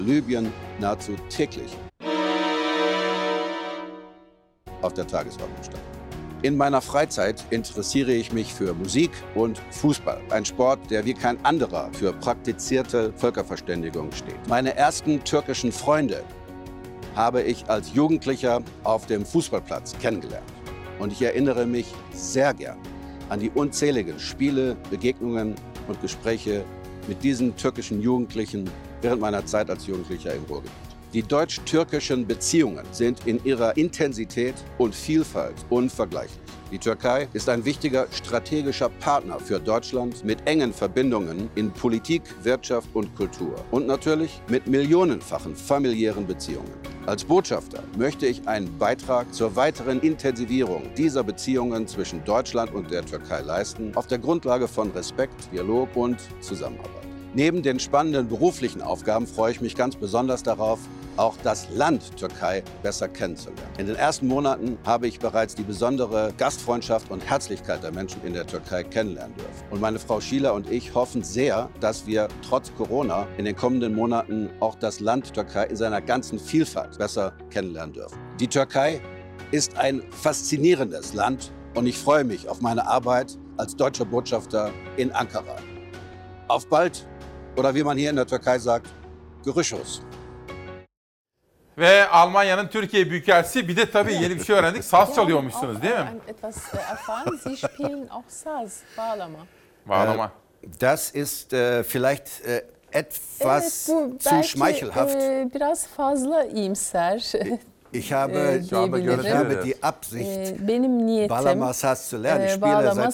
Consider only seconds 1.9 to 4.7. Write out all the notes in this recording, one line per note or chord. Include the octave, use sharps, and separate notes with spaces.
F#3 D#4 E4 A#4 D5 F#5